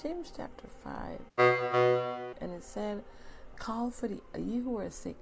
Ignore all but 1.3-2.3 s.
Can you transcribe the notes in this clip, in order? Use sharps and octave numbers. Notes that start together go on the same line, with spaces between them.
B2
B2